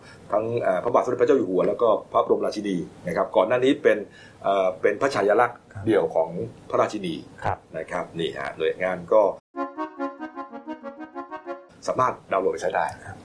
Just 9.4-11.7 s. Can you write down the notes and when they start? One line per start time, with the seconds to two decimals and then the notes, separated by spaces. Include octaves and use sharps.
9.56 C#4 F4
9.78 D#4 F#4
9.99 C#4 F4
10.20 B3 D#4
10.36 C#4 F4
10.51 A#3 C#4
10.67 B3 D#4
10.83 A#3 C#4
10.99 B3 D#4
11.15 C#4 F4
11.31 D#4 F#4
11.46 C#4 F4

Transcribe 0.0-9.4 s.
ทั้งเอ่อพระบาทสมเด็จพระเจ้าอยู่หัวแล้วก็พระบรมราชินีนะครับก่อนหน้านี้เป็นเอ่อเป็นพระฉายาลักษณ์เดี่ยวของพระราชินีครับนะครับนี่ฮะหน่วยงานก็